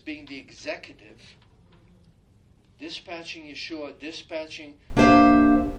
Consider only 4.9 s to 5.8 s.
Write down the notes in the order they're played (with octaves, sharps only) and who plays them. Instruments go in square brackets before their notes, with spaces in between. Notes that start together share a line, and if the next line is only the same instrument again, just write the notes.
[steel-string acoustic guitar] A#3 D4 G4 C5 E5 F5